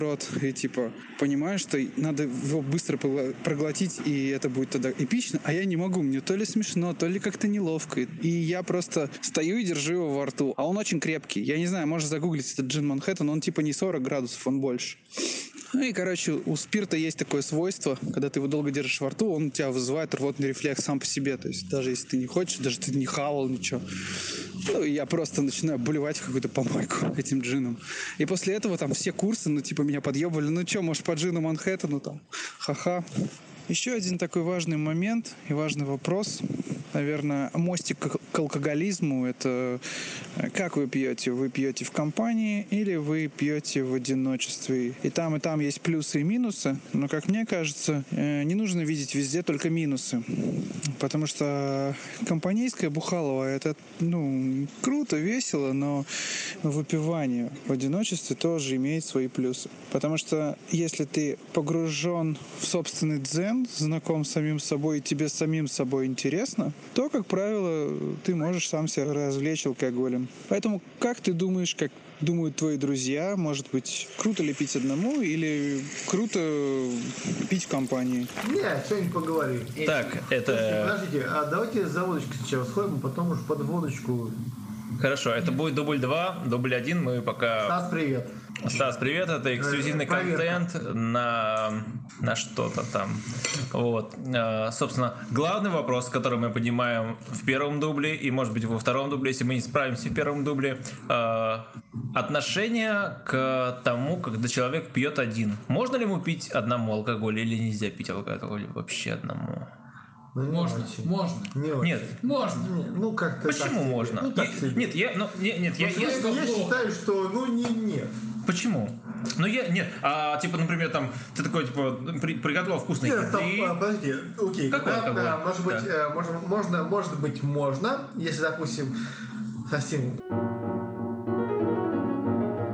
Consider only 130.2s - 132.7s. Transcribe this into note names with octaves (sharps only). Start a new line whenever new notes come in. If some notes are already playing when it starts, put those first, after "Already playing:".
Already playing: F#4
A#2 F#3
A#2 F#3
A#2 F#3
A#2 F#3 F#4
A#4
G#4
A#2 F#3 E4 A#4
F#4
E4
A#2 F#3 C#4
C#4
A#2 F#3 A#3
G#3
A#2 A#3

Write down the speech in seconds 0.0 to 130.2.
рот и, типа, понимаю, что надо его быстро проглотить, и это будет тогда эпично, а я не могу, мне то ли смешно, то ли как-то неловко. И я просто стою и держу его во рту. А он очень крепкий. Я не знаю, можно загуглить этот джин Манхэттен, он типа не 40 градусов, он больше. Ну и, короче, у спирта есть такое свойство, когда ты его долго держишь во рту, он у тебя вызывает рвотный рефлекс сам по себе. То есть даже если ты не хочешь, даже ты не хавал ничего. Ну, я просто начинаю болевать в какую-то помойку этим джином. И после этого там все курсы, ну, типа, меня подъебывали. Ну, что, может, по джину Манхэттену там? Ха-ха. Еще один такой важный момент и важный вопрос наверное, мостик к алкоголизму– это э, как вы пьете? Вы пьете в компании или вы пьете в одиночестве? И там, и там есть плюсы и минусы, но, как мне кажется, э, не нужно видеть везде только минусы. Потому что компанейское бухалово– это, ну, круто, весело, но выпивание в одиночестве тоже имеет свои плюсы. Потому что если ты погружен в собственный дзен, знаком с самим собой, и тебе самим собой интересно, то, как правило, ты можешь сам себя развлечь алкоголем. Поэтому как ты думаешь, как думают твои друзья, может быть, круто ли пить одному или круто пить в компании? Не, что-нибудь поговорим. Так, это... Подождите, а давайте за водочкой сначала сходим, а потом уж под водочку. Хорошо, это будет дубль 2, дубль 1, мы пока... Стас, привет. Стас, привет, это эксклюзивный контент на, на что-то там. Вот. Э, собственно, главный вопрос, который мы поднимаем в первом дубле и, может быть, во втором дубле, если мы не справимся в первом дубле, э, отношение к тому, когда человек пьет один. Можно ли ему пить одному алкоголь или нельзя пить алкоголь вообще одному? Ну, можно, очень. можно. Не очень. Нет, можно. Ну как-то. Почему можно? Ну, так я, нет, я, ну, нет, нет, я, я, я, я считаю, что, ну не нет. Почему? Ну я нет, а типа, например, там ты такой типа при, приготовил вкусный нет, там, а, подожди, окей, Какой да, да, может быть, да. э, можно, можно, может быть, можно, если, допустим, совсем